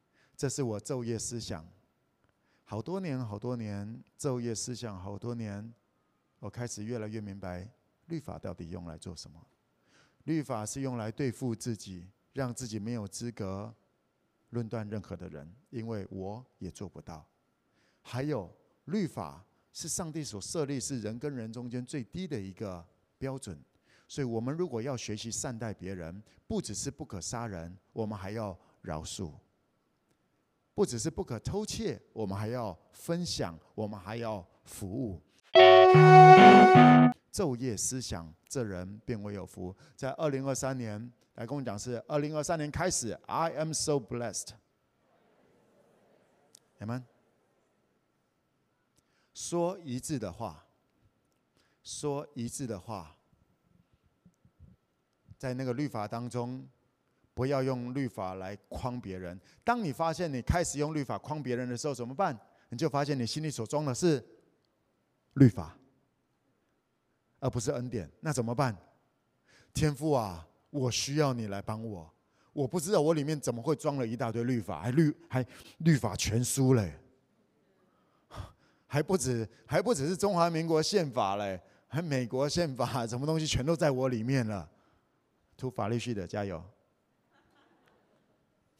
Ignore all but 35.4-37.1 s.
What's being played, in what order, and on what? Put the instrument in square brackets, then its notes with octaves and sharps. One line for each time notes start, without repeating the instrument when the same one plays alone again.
[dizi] F#4 [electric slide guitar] C#5 E5
[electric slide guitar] D#3 [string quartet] F#5
[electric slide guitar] G3 G#3 B3
D#3 B3